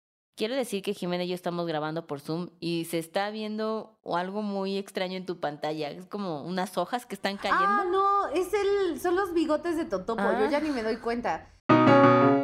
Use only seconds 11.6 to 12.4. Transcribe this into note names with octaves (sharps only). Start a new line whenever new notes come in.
B2 D#4
B2 C#4
B2
C#3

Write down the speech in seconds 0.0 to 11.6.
Quiero decir que Jimena y yo estamos grabando por Zoom y se está viendo algo muy extraño en tu pantalla. Es como unas hojas que están cayendo. Ah, no, es el, son los bigotes de Totopo. Ah. Yo ya ni me doy cuenta.